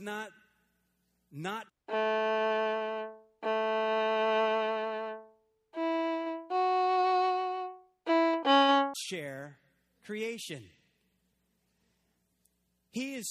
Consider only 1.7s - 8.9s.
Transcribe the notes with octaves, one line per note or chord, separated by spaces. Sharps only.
A3
A3
E4
F#4
E4
C#4